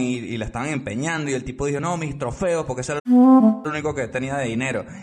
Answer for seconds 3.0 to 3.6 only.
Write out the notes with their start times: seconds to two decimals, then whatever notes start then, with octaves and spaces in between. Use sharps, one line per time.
3.07 B3
3.24 C4
3.41 A3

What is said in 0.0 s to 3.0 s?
y, y la estaban empeñando y el tipo dijo, no, mis trofeos, porque ese era